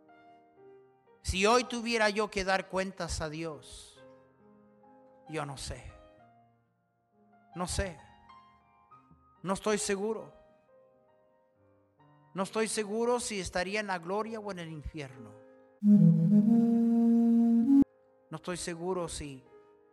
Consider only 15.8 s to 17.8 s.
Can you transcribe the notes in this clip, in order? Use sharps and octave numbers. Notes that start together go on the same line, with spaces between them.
G#3
E3
E3
G#3
A#3
C#4